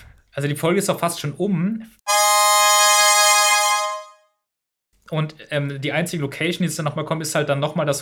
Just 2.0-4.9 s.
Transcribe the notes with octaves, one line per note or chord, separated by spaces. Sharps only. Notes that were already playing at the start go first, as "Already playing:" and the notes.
D#5 G#5 C6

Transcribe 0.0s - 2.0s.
also die Folge ist auch fast schon um